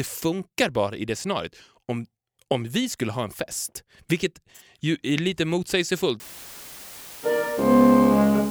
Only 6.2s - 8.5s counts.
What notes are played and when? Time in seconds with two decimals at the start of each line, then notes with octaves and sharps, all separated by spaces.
7.24 A#4 D5
7.58 C#2 B3 C5
8.10 G#3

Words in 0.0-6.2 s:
funkar bara i det scenariot. Om, om vi skulle ha en fest, vilket ju är lite motsägelsefullt